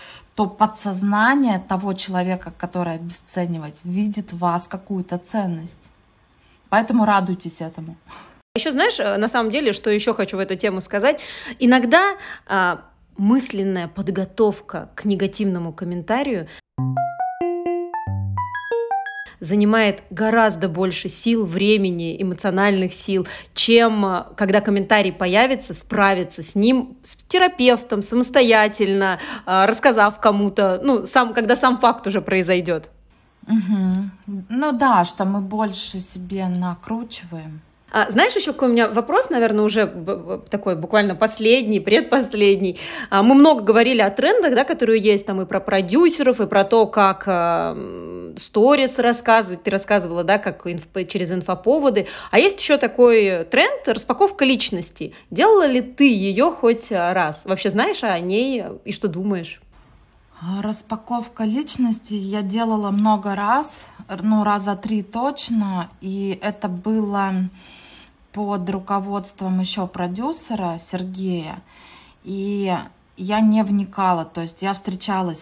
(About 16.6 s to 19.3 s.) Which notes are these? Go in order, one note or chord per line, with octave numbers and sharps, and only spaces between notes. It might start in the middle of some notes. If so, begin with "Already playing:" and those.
C3
F5
F#5
F4
F4
A5
G2
B5
G#6
A#4
G5
G#6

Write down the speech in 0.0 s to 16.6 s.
то подсознание того человека, который обесценивать, видит в вас какую-то ценность. Поэтому радуйтесь этому. Еще знаешь, э, на самом деле, что еще хочу в эту тему сказать, иногда а, мысленная подготовка к негативному комментарию